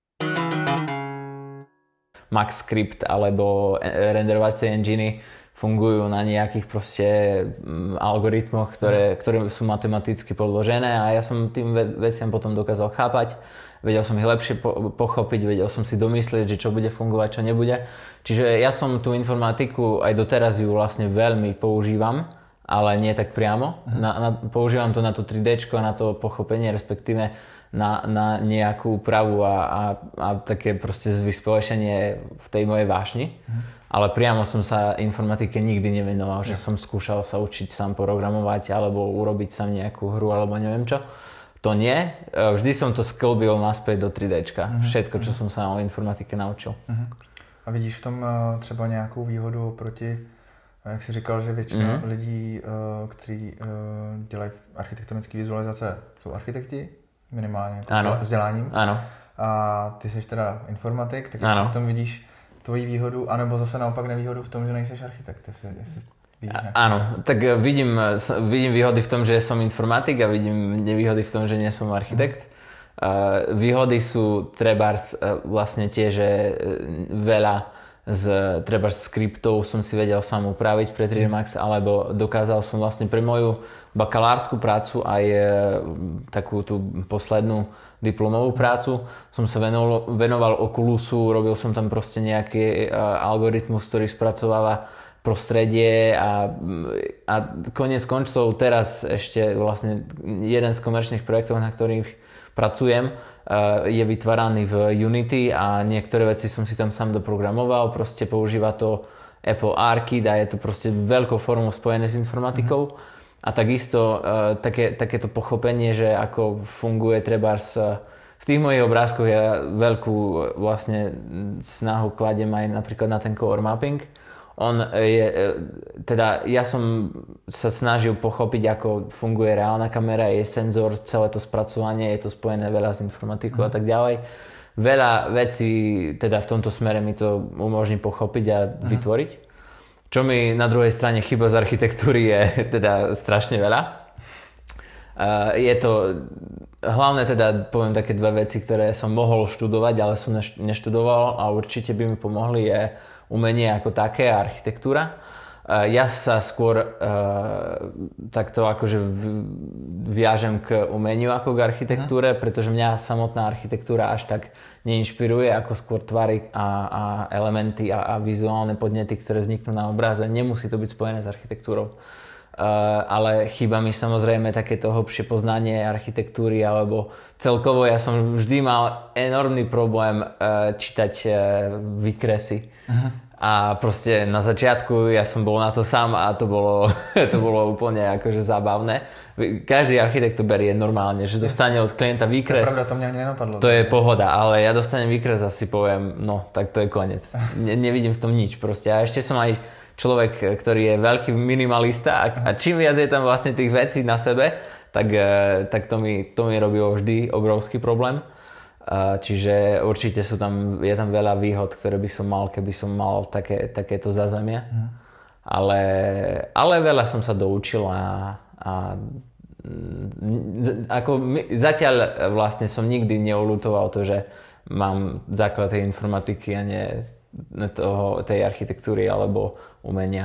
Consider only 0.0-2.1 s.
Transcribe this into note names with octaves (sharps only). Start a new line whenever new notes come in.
D#3 F#3
C#3 E3
D#3 F#3
C#3 E3
D#3
C#3